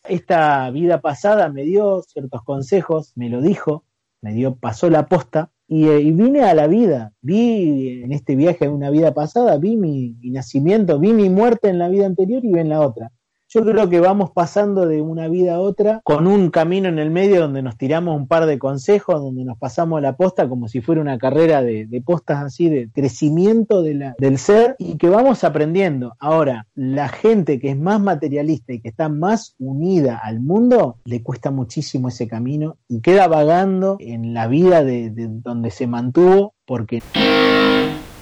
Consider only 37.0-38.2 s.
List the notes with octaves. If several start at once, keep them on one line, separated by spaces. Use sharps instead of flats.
D#3 C4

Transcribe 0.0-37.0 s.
Esta vida pasada me dio ciertos consejos, me lo dijo, me dio, pasó la posta y, eh, y, vine a la vida, vi en este viaje una vida pasada, vi mi, nacimiento, vi mi muerte en la vida anterior y vi en la otra. Yo creo que vamos pasando de una vida a otra con un camino en el medio donde nos tiramos un par de consejos, donde nos pasamos la posta como si fuera una carrera de, postas así, de crecimiento del ser y que vamos aprendiendo. Ahora, la gente que es más materialista y que está más unida al mundo, le cuesta muchísimo ese camino y queda vagando en la vida de donde se mantuvo porque